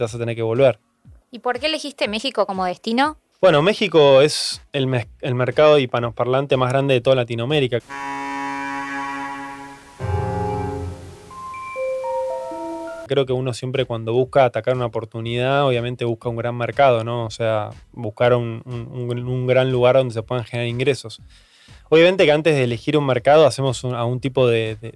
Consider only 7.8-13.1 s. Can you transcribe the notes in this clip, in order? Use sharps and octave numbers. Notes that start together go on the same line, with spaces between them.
C#3
F#1 F2 A2 C3
C6
D7
C5
A#5
E5
E4
E5
F6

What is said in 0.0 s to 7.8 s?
vas a tener que volver. ¿Y por qué elegiste México como destino? Bueno, México es el, mercado hispanoparlante más grande de toda Latinoamérica.